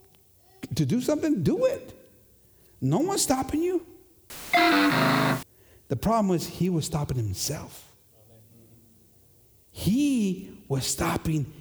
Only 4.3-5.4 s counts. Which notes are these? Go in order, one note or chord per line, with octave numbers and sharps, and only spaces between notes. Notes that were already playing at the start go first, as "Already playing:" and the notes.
E4 F5
D4 B4
D#2 C3